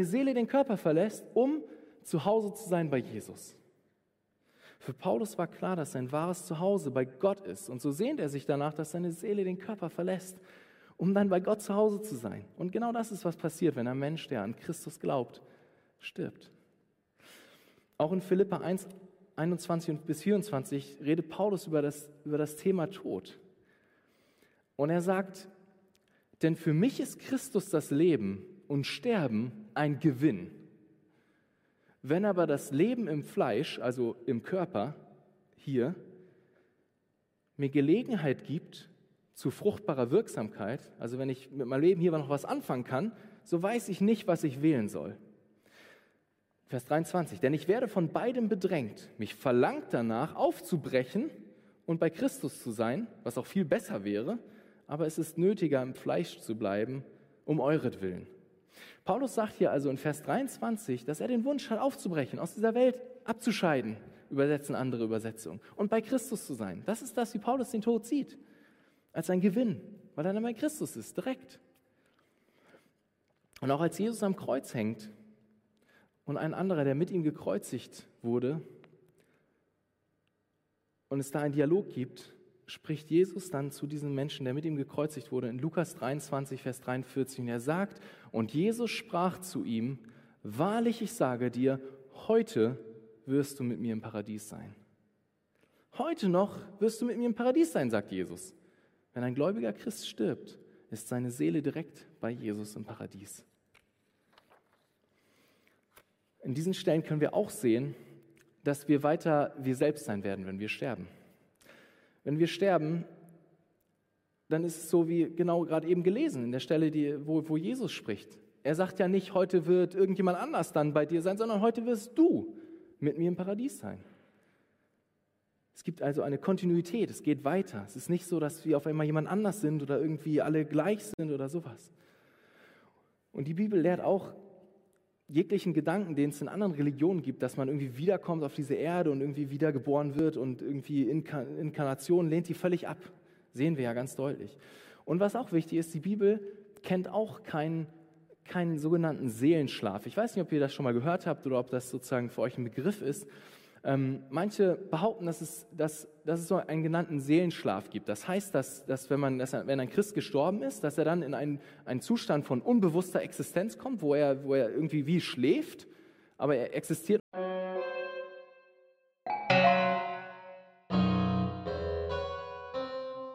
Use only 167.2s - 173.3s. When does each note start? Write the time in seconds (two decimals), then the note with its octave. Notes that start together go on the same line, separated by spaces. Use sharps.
167.34 F#3
167.78 C5
169.26 F#5 G#5
169.50 F#3
169.64 F5 C6
170.90 B1 F#2 C#4 D#4 F4 G#5
171.66 E2 C5
172.10 B4 C#5 F#5
172.74 C4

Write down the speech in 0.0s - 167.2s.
Seele den Körper verlässt, um zu Hause zu sein bei Jesus. Für Paulus war klar, dass sein wahres Zuhause bei Gott ist. Und so sehnt er sich danach, dass seine Seele den Körper verlässt, um dann bei Gott zu Hause zu sein. Und genau das ist, was passiert, wenn ein Mensch, der an Christus glaubt, stirbt. Auch in Philippa 1, 21 bis 24 redet Paulus über das, über das Thema Tod. Und er sagt, denn für mich ist Christus das Leben und Sterben ein Gewinn. Wenn aber das Leben im Fleisch, also im Körper, hier, mir Gelegenheit gibt zu fruchtbarer Wirksamkeit, also wenn ich mit meinem Leben hier noch was anfangen kann, so weiß ich nicht, was ich wählen soll. Vers 23, denn ich werde von beidem bedrängt. Mich verlangt danach, aufzubrechen und bei Christus zu sein, was auch viel besser wäre, aber es ist nötiger, im Fleisch zu bleiben, um euretwillen. Paulus sagt hier also in Vers 23, dass er den Wunsch hat, aufzubrechen, aus dieser Welt abzuscheiden, übersetzen andere Übersetzungen, und bei Christus zu sein. Das ist das, wie Paulus den Tod sieht, als ein Gewinn, weil er dann bei Christus ist, direkt. Und auch als Jesus am Kreuz hängt und ein anderer, der mit ihm gekreuzigt wurde, und es da einen Dialog gibt, spricht Jesus dann zu diesem Menschen, der mit ihm gekreuzigt wurde, in Lukas 23, Vers 43. Und er sagt, und Jesus sprach zu ihm, wahrlich, ich sage dir, heute wirst du mit mir im Paradies sein. Heute noch wirst du mit mir im Paradies sein, sagt Jesus. Wenn ein gläubiger Christ stirbt, ist seine Seele direkt bei Jesus im Paradies. In diesen Stellen können wir auch sehen, dass wir weiter wir selbst sein werden, wenn wir sterben. Wenn wir sterben, dann ist es so wie genau gerade eben gelesen, in der Stelle, die, wo, wo Jesus spricht. Er sagt ja nicht, heute wird irgendjemand anders dann bei dir sein, sondern heute wirst du mit mir im Paradies sein. Es gibt also eine Kontinuität, es geht weiter. Es ist nicht so, dass wir auf einmal jemand anders sind oder irgendwie alle gleich sind oder sowas. Und die Bibel lehrt auch, jeglichen Gedanken, den es in anderen Religionen gibt, dass man irgendwie wiederkommt auf diese Erde und irgendwie wiedergeboren wird und irgendwie Inkarnation, lehnt die völlig ab. Sehen wir ja ganz deutlich. Und was auch wichtig ist, die Bibel kennt auch keinen, keinen sogenannten Seelenschlaf. Ich weiß nicht, ob ihr das schon mal gehört habt oder ob das sozusagen für euch ein Begriff ist. Ähm, manche behaupten, dass es, dass, dass es so einen genannten Seelenschlaf gibt. Das heißt, dass, dass, wenn, man, dass wenn ein Christ gestorben ist, dass er dann in einen, einen Zustand von unbewusster Existenz kommt, wo er, wo er irgendwie wie schläft, aber er existiert